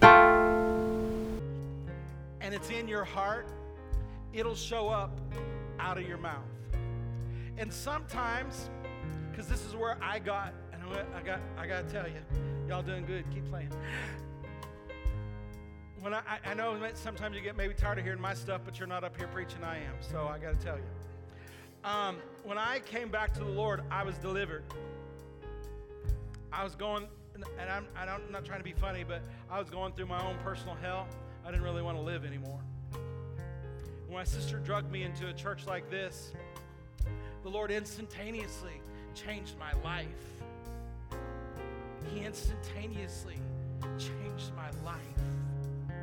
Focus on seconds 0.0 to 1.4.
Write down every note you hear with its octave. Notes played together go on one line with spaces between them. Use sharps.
A3 F4 G5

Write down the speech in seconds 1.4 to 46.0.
and it's in your heart, it'll show up out of your mouth. And sometimes, because this is where I got, and I got, I got to tell you, y'all doing good. Keep playing. When I, I know sometimes you get maybe tired of hearing my stuff, but you're not up here preaching. I am, so I got to tell you. Um, when I came back to the Lord, I was delivered. I was going, and I'm, I'm not trying to be funny, but I was going through my own personal hell. I didn't really want to live anymore. When my sister drugged me into a church like this, the Lord instantaneously changed my life. He instantaneously changed my life.